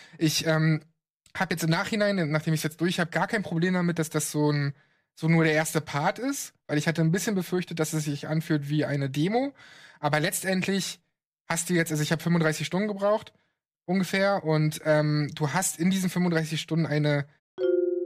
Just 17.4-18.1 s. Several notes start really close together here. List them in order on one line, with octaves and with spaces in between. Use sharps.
F#4 C5 F4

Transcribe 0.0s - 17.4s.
Ich ähm, habe jetzt im Nachhinein, nachdem ich jetzt durch habe, gar kein Problem damit, dass das so ein so nur der erste Part ist, weil ich hatte ein bisschen befürchtet, dass es sich anfühlt wie eine Demo. Aber letztendlich hast du jetzt, also ich habe 35 Stunden gebraucht ungefähr und ähm, du hast in diesen 35 Stunden eine